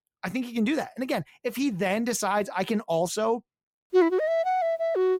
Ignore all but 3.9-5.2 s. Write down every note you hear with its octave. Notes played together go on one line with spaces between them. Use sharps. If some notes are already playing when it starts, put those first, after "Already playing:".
F#4
E4
F#4
D#5
E5
F#5
E5
E5
F#4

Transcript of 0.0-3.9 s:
I think he can do that. And again, if he then decides I can also,